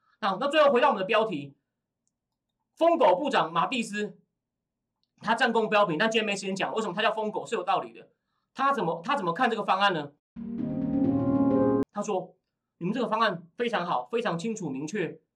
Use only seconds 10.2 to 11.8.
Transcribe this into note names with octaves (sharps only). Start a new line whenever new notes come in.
G3 A#3
D#3 C4 D#4
C#4
G3 A#3 C4
C#4
A#2 C#4 F4
C#4
A#3
G3 C4 D#4
A#2 G#4 C5